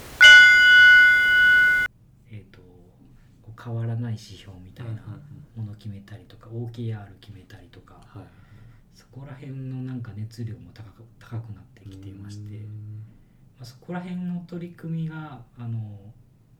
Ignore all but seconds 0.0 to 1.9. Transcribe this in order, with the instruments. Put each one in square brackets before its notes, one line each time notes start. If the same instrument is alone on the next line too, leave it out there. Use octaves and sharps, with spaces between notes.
[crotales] F#6 C7 F#7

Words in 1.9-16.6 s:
えっ、とこう変わらない指標みたいな ものを決めたりとか OKR 決めたりとかはい そこら辺のなんか熱量も高く高くなってきていまして、うん。まあ、そこら辺の取り組みがあの